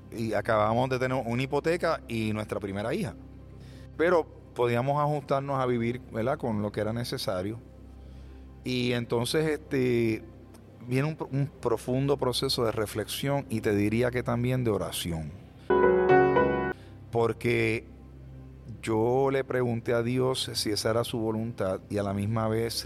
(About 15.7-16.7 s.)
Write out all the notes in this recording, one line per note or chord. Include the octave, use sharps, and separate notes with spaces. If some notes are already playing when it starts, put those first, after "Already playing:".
Already playing: C#2 F#3 F#4 G#4 B4
F#3 B4
C#3 F#4
C#2 B4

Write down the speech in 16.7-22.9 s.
Porque yo le pregunté a Dios si esa era su voluntad y a la misma vez